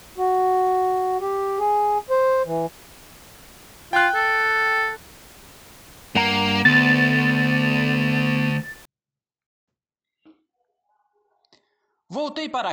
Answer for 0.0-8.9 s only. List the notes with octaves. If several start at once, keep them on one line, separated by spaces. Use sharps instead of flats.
F#4
G4
G#4
C5
E3
F4 G5 F#6
A4
G2 A#3 F#5 A#5
D2 B3 A6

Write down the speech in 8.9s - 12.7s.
Voltei para